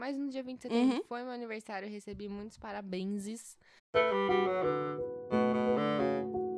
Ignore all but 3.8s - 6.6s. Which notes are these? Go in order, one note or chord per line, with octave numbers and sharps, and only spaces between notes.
A3 B4
G3
G3 F#4
F#3
D3 B4
B4
B2 A3
B2
B4
D3
C#3 F#4
F#4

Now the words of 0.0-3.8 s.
Mas no dia 20 de setembro Uhum. foi meu aniversário. Eu recebi muitos parabenses